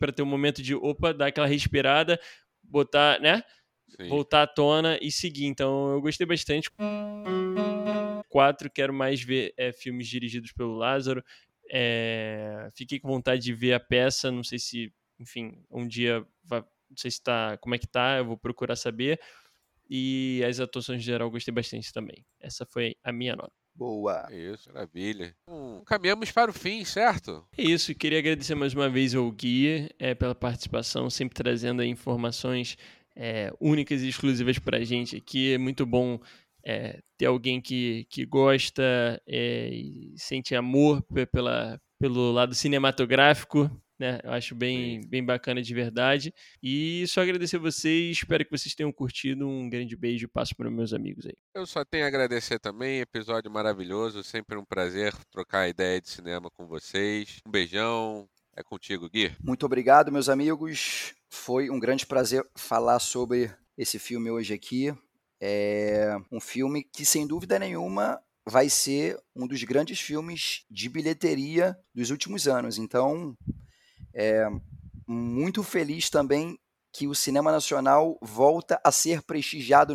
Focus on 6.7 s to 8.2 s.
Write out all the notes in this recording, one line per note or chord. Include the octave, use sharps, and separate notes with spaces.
G#3
F#3
G#3
G#3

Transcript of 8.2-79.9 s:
Quatro, quero mais ver é, filmes dirigidos pelo Lázaro. É, fiquei com vontade de ver a peça. Não sei se, enfim, um dia vai, não sei se tá, como é que tá, eu vou procurar saber. E as atuações em geral gostei bastante também. Essa foi a minha nota. Boa. Isso, maravilha. Então, caminhamos para o fim, certo? É isso, queria agradecer mais uma vez ao Guia é, pela participação, sempre trazendo informações é, únicas e exclusivas para a gente aqui. É muito bom é, ter alguém que, que gosta é, e sente amor pela, pelo lado cinematográfico. Né? Eu acho bem, bem bacana de verdade. E só agradecer a vocês. Espero que vocês tenham curtido. Um grande beijo e passo para meus amigos aí. Eu só tenho a agradecer também. Episódio maravilhoso. Sempre um prazer trocar ideia de cinema com vocês. Um beijão. É contigo, Gui. Muito obrigado, meus amigos. Foi um grande prazer falar sobre esse filme hoje aqui. É um filme que, sem dúvida nenhuma, vai ser um dos grandes filmes de bilheteria dos últimos anos. Então, é muito feliz também que o cinema nacional volta a ser prestigiado